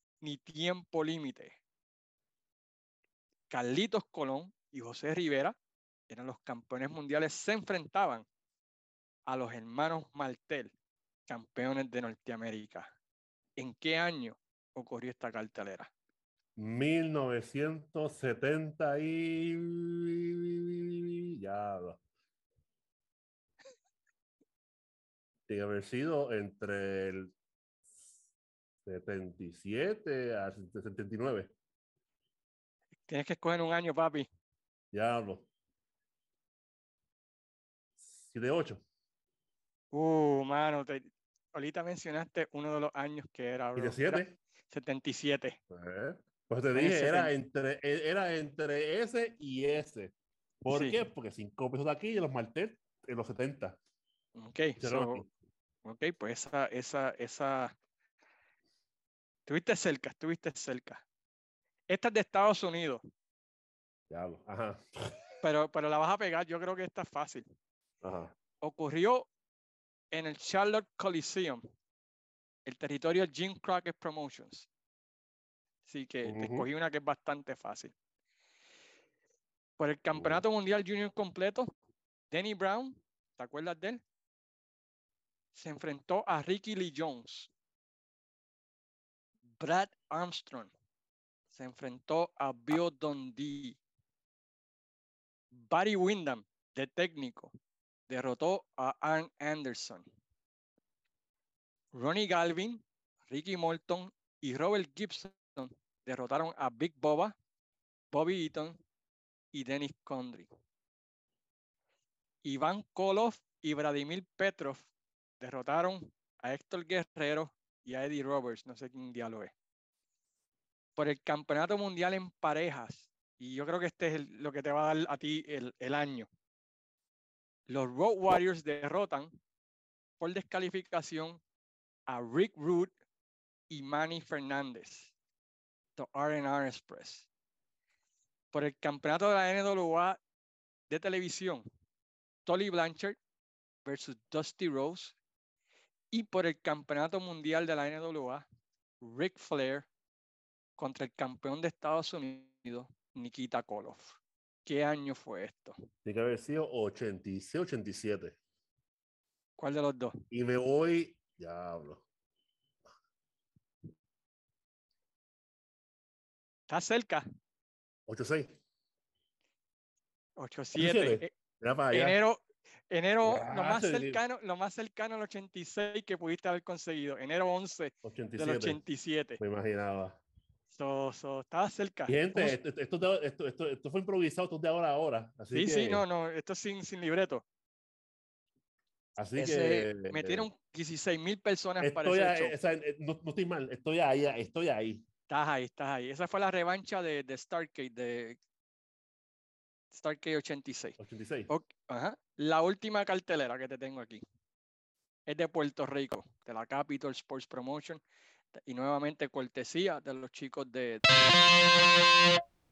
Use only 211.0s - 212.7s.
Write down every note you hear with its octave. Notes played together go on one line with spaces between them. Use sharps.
C5 E5
F4 C5